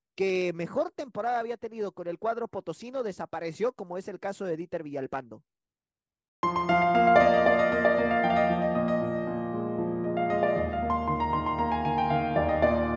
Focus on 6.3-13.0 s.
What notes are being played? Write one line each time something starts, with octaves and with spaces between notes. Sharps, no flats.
F3 C6
C6
F3 F5
F5
A#3 F5
F5
D5
A#3 D#5
D#5
A#3 D5
D#5
A#3 D#5
D5
A#3 D#5
F5
F3 G5
F5
D#5
F3
D#5
A#2 D#5
D#5
A#2
A#2
G#3
F3
G#3 D#5
F5
G#3 D#5
D5
D#2 D#5
F5
A#3
C6
D#3 C6
A#5
D#3 C6
C6
A#3 A#5
G#5
D#3 G#5
G5
D#3 F5
D#2 D5
D#5
A#2 D5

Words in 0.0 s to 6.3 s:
que mejor temporada había tenido con el cuadro potosino desapareció, como es el caso de Dieter Villalpando?